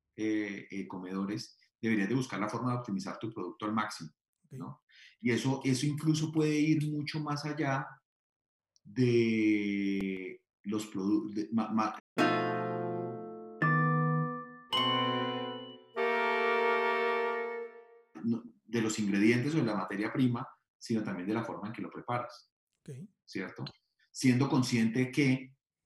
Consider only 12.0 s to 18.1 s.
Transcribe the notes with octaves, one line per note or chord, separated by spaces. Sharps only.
B2 F3 A3 D#4 F4
D#3 B3 D6 A6
B2 C4 F#4 A4 B4 C6 C#6 F#7
A3 A#3 G4 A4 A#4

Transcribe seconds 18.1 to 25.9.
de los ingredientes o de la materia prima, sino también de la forma en que lo preparas, ¿cierto? Siendo consciente que